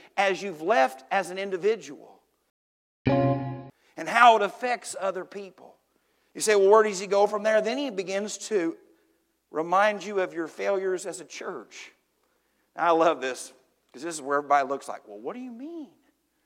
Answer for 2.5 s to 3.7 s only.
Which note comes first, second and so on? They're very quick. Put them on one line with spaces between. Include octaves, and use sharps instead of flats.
C3 C#4 F4